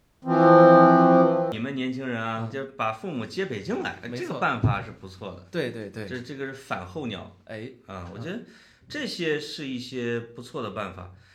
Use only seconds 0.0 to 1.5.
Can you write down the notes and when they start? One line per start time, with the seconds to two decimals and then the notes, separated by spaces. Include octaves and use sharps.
0.25 E3 F3 C4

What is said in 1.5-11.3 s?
你们年轻人啊，就把父母接北京来，这个办法是不错的。对对对，这这个是反候鸟哎，啊，我觉得这些是一些不错的办法。